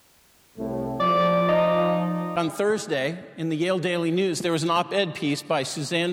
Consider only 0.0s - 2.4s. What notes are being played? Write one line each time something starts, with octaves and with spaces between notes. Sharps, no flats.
C2 A2
F3 D5
D#4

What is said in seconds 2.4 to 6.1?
on Thursday in the Yale Daily News. There was an op ed piece by Suzanne